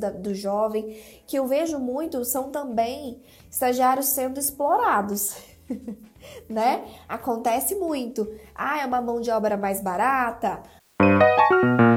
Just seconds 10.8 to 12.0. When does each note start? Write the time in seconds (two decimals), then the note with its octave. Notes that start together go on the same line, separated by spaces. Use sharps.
11.00 G2 C5 D#7
11.20 B4 D#5 F#5 A#6
11.38 G#5 A5 C#6
11.50 F#4 F6
11.63 B2
11.79 A#2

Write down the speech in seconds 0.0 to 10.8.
da, do jovem, que eu vejo muito são também estagiários sendo explorados. né? Acontece muito. Ah, é uma mão de obra mais barata.